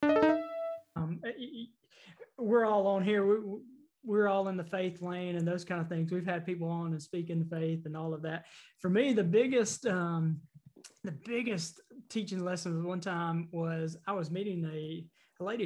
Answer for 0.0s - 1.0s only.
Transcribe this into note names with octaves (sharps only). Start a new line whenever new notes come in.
D4
D#5
A4
D#4
E5